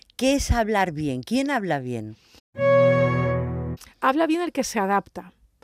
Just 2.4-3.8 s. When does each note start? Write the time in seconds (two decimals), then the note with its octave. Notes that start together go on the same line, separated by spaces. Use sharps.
2.58 E2 B2 C#5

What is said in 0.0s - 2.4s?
¿qué es hablar bien? ¿Quién habla bien?